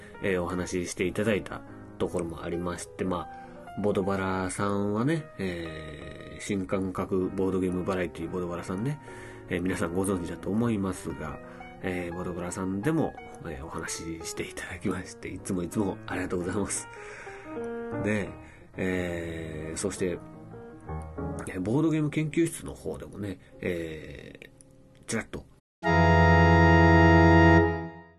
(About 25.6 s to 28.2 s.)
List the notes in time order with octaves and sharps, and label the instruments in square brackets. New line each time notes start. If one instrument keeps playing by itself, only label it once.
[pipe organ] F2 E3 E4 G#4 F5 A#5